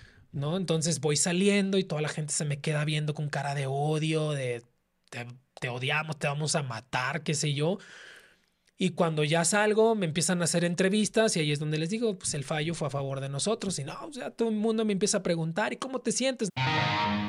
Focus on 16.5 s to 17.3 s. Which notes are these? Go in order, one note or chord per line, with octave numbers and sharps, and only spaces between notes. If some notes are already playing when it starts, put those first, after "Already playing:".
C3
D#3
G#2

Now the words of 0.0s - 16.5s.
¿No? Entonces voy saliendo y toda la gente se me queda viendo con cara de odio, de te, odiamos, te vamos a matar, qué sé yo. Y cuando ya salgo, me empiezan a hacer entrevistas y ahí es donde les digo, pues el fallo fue a favor de nosotros. Y no, o sea, todo el mundo me empieza a preguntar, ¿y cómo te sientes?